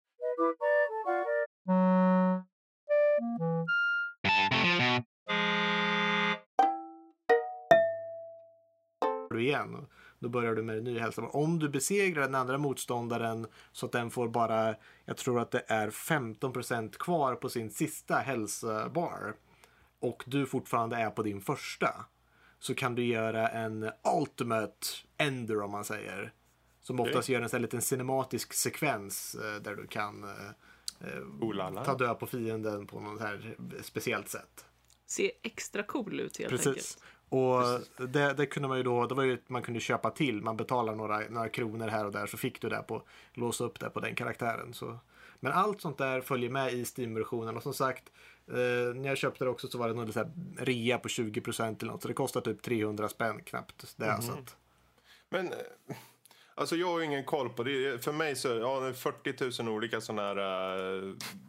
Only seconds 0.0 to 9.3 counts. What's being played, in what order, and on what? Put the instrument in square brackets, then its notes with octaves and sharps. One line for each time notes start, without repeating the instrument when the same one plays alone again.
[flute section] B4 D#5
E4 B4 D6
B4 D5 A#5 C#6
A4
F4 D5 F#5 C#6
A#4 D5
[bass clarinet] F#3
[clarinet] D5
A#3
E3
F6
[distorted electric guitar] G2 A5
C3 A3
F3
B2
[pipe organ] F3 G#3 G#4 D6
[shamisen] E4 G5
A#4 D#5 F#5
[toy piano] E5
[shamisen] C4 A4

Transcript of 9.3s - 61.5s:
du igen. Då börjar du med en ny hälsa. Om du besegrar den andra motståndaren så att den får bara, jag tror att det är 15% kvar på sin sista hälsobar och du fortfarande är på din första så kan du göra en ultimate ender om man säger. Som oftast gör en sån här liten cinematisk sekvens eh, där du kan eh, ta död på fienden på något här speciellt sätt. Ser extra cool ut helt Precis. enkelt. Och det, det kunde man ju då, det var ju man kunde köpa till. Man betalar några, några kronor här och där så fick du det på, låsa upp det på den karaktären. Så. Men allt sånt där följer med i Steam-versionen och som sagt eh, när jag köpte det också så var det så här rea på 20% eller något. Så det kostar typ 300 spänn knappt. Det är så att, Men eh, alltså jag har ingen koll på det. För mig så ja, det är 40 000 olika sådana här uh,